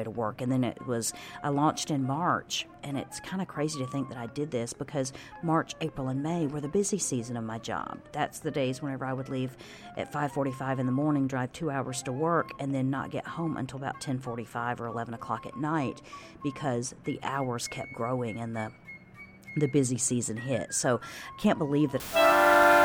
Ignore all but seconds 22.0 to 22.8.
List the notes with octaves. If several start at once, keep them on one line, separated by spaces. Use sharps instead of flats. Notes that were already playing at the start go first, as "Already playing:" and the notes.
G3 D4 F4 E5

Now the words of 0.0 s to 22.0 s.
to work. And then it was, I launched in March. And it's kind of crazy to think that I did this because March, April, and May were the busy season of my job. That's the days whenever I would leave at 5.45 in the morning, drive two hours to work, and then not get home until about 10.45 or 11 o'clock at night because the hours kept growing and the the busy season hit. So I can't believe that